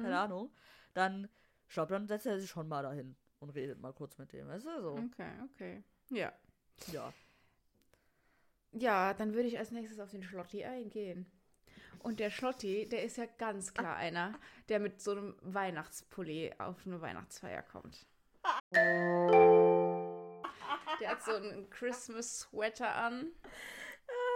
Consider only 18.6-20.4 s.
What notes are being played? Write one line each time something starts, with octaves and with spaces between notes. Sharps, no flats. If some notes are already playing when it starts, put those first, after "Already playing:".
F3 E5 A6 A#6
A4 G5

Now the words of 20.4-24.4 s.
Der hat so einen Christmas-Sweater an.